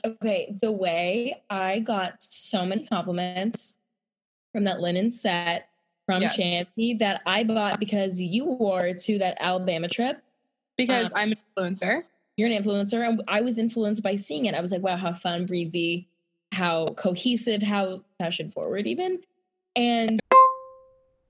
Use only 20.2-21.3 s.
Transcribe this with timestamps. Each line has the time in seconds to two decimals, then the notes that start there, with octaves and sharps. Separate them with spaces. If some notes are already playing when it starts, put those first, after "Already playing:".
20.32 C5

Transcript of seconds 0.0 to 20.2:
Okay. The way I got so many compliments from that linen set from Yes. Shanty that I bought because you wore to that Alabama trip. Because Um, I'm an influencer. you're an influencer and i was influenced by seeing it i was like wow how fun breezy how cohesive how fashion forward even and